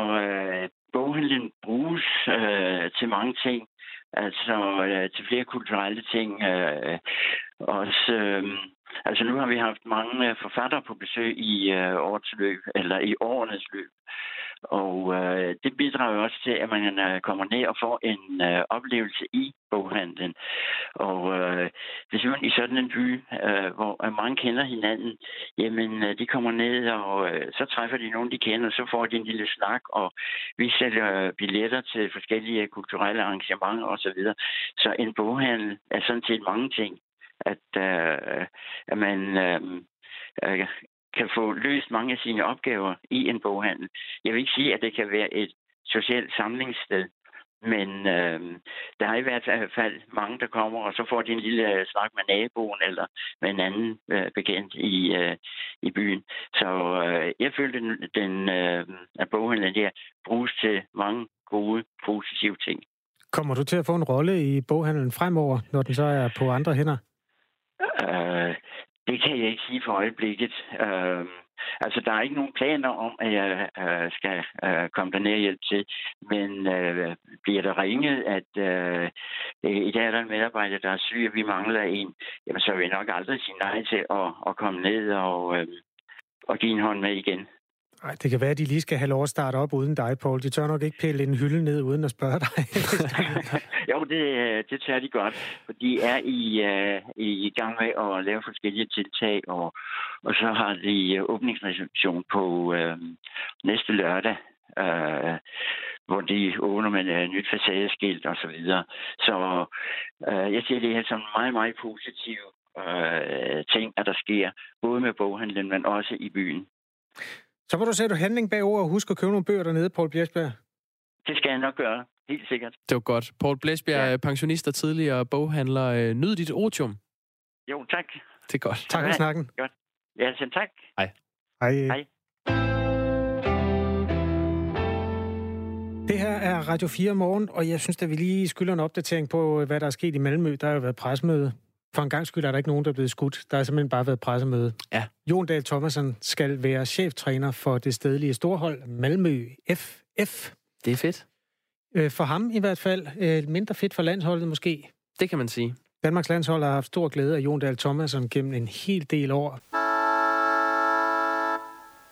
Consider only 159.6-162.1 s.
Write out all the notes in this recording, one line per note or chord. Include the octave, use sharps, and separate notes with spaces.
C#4 E4 A4 A5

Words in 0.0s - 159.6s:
øh, boghandlen bruges øh, til mange ting. Altså, øh, til flere kulturelle ting. Øh, også, Øh, altså, nu har vi haft mange øh, forfattere på besøg i øh, årets løb, eller i årenes løb. Og øh, det bidrager også til, at man øh, kommer ned og får en øh, oplevelse i boghandlen. Og øh, desuden i sådan en by, øh, hvor mange kender hinanden, jamen øh, de kommer ned, og øh, så træffer de nogen, de kender, så får de en lille snak, og vi sælger billetter til forskellige kulturelle arrangementer osv. Så, så en boghandel er sådan set mange ting. At, øh, at man øh, øh, kan få løst mange af sine opgaver i en boghandel. Jeg vil ikke sige, at det kan være et socialt samlingssted, men øh, der er i hvert fald mange, der kommer, og så får de en lille øh, snak med naboen eller med en anden øh, bekendt i, øh, i byen. Så øh, jeg følte, den, den øh, at boghandlen der bruges til mange gode, positive ting. Kommer du til at få en rolle i boghandlen fremover, når den så er på andre hænder? Øh, det kan jeg ikke sige for øjeblikket. Øh, altså, der er ikke nogen planer om, at jeg øh, skal øh, komme derned og hjælpe til. Men øh, bliver der ringet, at øh, i dag er der en medarbejder, der er syg, og vi mangler en, jamen så vil jeg nok aldrig sige nej til at, at komme ned og, øh, og give en hånd med igen. Ej, det kan være, at de lige skal have lov at starte op uden dig, Paul. De tør nok ikke pille en hylde ned uden at spørge dig. jo, det, det tager de godt, for de er i, uh, i gang med at lave forskellige tiltag, og, og så har de åbningsreception på uh, næste lørdag, uh, hvor de åbner med et nyt facadeskilt og så videre. Så uh, jeg ser det her som meget, meget positive uh, ting, at der sker, både med boghandlen, men også i byen. Så må du sætte handling bag ord og huske at købe nogle bøger dernede, Poul Bjergsberg. Det skal jeg nok gøre, helt sikkert. Det var godt. Poul Blæsbjerg, ja. pensionist og tidligere boghandler. Øh, nyd dit otium. Jo, tak. Det er godt. Tak for snakken. Godt. Ja, selv tak. Hej. Hej. Hej. Det her er Radio 4 morgen, og jeg synes, at vi lige skylder en opdatering på, hvad der er sket i Malmø. Der har jo været presmøde for en gang skyld er der ikke nogen, der er blevet skudt. Der har simpelthen bare været pressemøde. Ja. Jon Dahl Thomasen skal være cheftræner for det stedlige storhold Malmø FF. Det er fedt. Øh, for ham i hvert fald. Øh, mindre fedt for landsholdet måske. Det kan man sige. Danmarks landshold har haft stor glæde af Jon Dahl Thomasson gennem en hel del år.